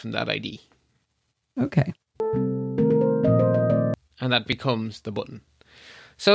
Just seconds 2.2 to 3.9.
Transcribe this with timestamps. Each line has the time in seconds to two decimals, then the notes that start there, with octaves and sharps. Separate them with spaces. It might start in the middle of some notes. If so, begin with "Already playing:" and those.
Already playing: A4
2.33 C3 G3 C4
2.78 D#3 A3 C4 A#4
2.90 A#4
3.01 C5
3.24 A#2 F3 A3 C4 D#5
3.39 C5
3.54 D#5
3.70 D#3 A3 C4 D5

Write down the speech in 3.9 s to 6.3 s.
And that becomes the button. So